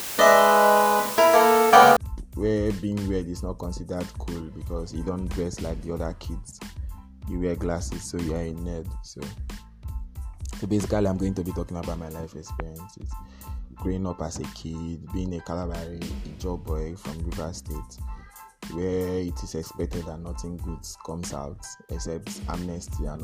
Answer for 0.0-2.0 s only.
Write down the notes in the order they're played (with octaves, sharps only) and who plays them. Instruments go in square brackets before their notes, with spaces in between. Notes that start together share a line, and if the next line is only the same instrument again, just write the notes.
[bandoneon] G#3 B4 [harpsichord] D4 E5 [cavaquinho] D#5
[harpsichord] E4 [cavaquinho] A#4
[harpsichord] A#3 [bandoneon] A4
[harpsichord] C#3 A#3 B3 [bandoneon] G#3 F6 [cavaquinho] F#5 G5 D6